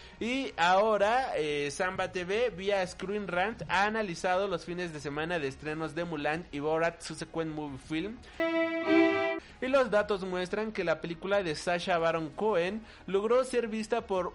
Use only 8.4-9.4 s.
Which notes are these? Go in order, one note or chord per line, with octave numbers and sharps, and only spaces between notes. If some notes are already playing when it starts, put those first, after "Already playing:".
Already playing: E4
E4 G4